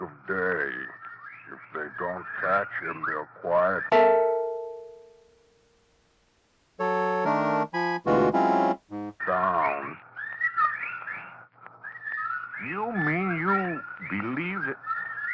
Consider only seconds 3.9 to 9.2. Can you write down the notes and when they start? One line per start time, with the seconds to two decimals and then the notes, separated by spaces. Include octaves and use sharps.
3.92 A4 A#4 E5 A5
6.80 F#3 A4 C#5
7.25 D#3 A3 D4 A#4
7.74 F3 G#5 B5
8.06 D2 B2 E3 G#3 F4 F#4
8.33 F#3 G#3 C4 C#4 E4 F4
8.91 G#2